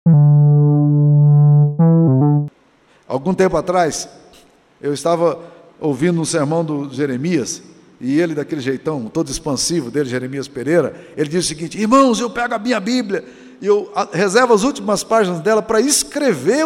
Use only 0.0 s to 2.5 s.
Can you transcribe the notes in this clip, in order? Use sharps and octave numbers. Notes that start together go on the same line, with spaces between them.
E3
D3
E3
C3
D3